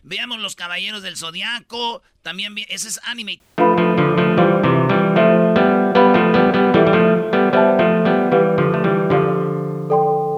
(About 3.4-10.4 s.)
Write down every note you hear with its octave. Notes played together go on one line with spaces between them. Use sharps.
F3 A3 D4 F4 B4 F5 B5
F3 A3
D3 F3
F3 A3
E3 G3 F4 C5 F5 C6
C3 E3
E3 G3
F3 A3 F4 C5 E5
G3 B3
G3 B3 B4 F5 B5
F3 A3
G3 B3
G3 B3
E3 G3 E4 A4 E5
G3
F3 A3
G3 B3
G3 B3 C5 E5 A5
F3 A3
G3 B3
E3 G3 G4 B4 F5
D3 F3
A3
E3 G3
D3 F3 G4 D5 F5
A4 D5 G5 C6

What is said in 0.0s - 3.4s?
Veíamos Los Caballeros del Zodiaco. También vi, ese es Animate.